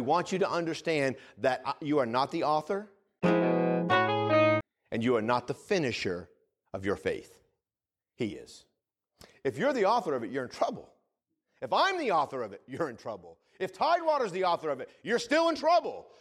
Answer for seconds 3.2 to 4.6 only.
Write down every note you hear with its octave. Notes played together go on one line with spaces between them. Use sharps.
G#2 D#3 F3 G#3 E4
B2
A2 F#4 C#5 B5
G#4
D#4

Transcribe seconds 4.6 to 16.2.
and you are not the finisher of your faith. He is. If you're the author of it, you're in trouble. If I'm the author of it, you're in trouble. If Tidewater's the author of it, you're still in trouble.